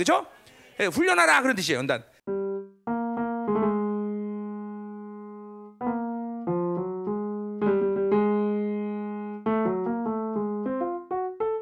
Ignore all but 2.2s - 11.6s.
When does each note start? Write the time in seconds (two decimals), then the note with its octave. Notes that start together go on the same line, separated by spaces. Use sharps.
2.27 G3
2.87 A#3
3.17 A#3
3.48 G#3
3.55 A3
3.62 G#3
5.81 B3
5.86 A#3
6.47 F3
6.77 F#3
7.07 G#3
7.61 G#3
7.66 G3
7.81 G3
7.96 G3
8.12 G#3
9.46 A3
9.65 F#3
9.86 A#3
10.06 A3
10.36 G#3
10.66 C4
10.81 F4
11.11 F#4
11.40 A4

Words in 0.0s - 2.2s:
그렇죠? 네, 훈련하라 그런 뜻이에요, 연단.